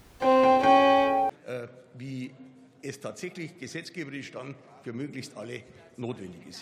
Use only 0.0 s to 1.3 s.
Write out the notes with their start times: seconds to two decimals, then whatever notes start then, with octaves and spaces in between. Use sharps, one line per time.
0.22 C4 G5
0.43 G5
0.63 C#4 G5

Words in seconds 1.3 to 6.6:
äh, wie es tatsächlich gesetzgeberisch dann für möglichst alle notwendig ist.